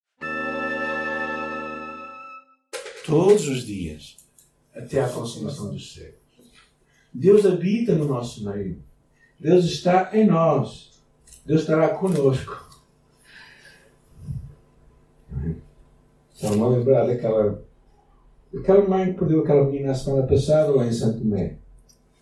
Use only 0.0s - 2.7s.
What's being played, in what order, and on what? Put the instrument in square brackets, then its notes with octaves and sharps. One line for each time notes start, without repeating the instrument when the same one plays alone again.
[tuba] D#2 [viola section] C4 C#5 A5 [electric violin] E6 [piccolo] A6